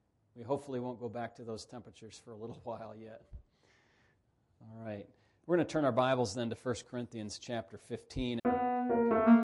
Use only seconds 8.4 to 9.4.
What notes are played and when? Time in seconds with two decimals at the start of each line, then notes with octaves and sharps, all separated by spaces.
8.45 B3
8.90 A#3
9.11 A3
9.26 A#3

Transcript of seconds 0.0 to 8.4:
We hopefully won't go back to those temperatures for a little while yet. All right. We're going to turn our Bibles then to 1 Corinthians chapter 15.